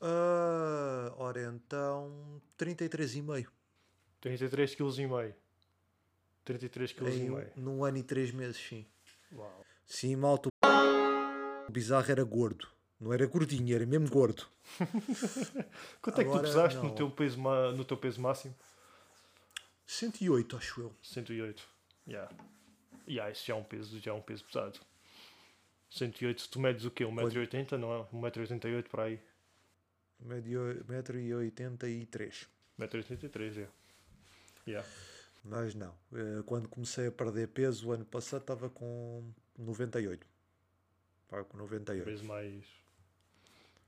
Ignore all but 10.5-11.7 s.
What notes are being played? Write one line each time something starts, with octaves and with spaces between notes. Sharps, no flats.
C#4 G#4